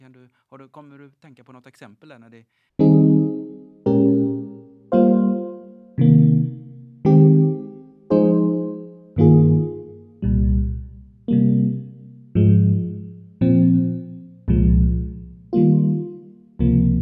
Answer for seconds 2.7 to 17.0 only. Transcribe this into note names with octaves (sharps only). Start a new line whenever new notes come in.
D#3 G3 C4 D#4 G#4
A#2 G#3 C#4 G4 A#4
G3 A#3 F4 C5 F5
C3 D#3 A#3
D#3 G#3 C4 G4
F3 G#3 D#4 G#4 C5
G2 D#3 A#3 F4 G#4
C2 A#2 G3
C3 G3 A#3
G#2 F3 G#3
A#2 F3 C4
C2 A#2 F3 G#3
D#3 G3 A#3 F4
C#2 C3 F3 A#3